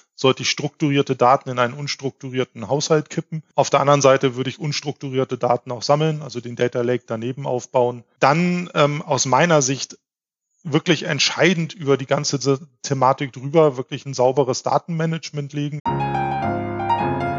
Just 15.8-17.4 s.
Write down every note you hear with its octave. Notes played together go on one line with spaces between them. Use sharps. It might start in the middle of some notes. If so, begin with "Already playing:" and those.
C#2 C#3 F3 A#5
G#5
G5
G5
G#1 G#2 F3 F5
G5
A#5
G1 F2 C#3 F3 G#5
F5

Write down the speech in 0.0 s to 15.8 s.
sollte ich strukturierte Daten in einen unstrukturierten Haushalt kippen. Auf der anderen Seite würde ich unstrukturierte Daten auch sammeln, also den Data Lake daneben aufbauen. Dann ähm, aus meiner Sicht wirklich entscheidend über die ganze Thematik drüber wirklich ein sauberes Datenmanagement legen.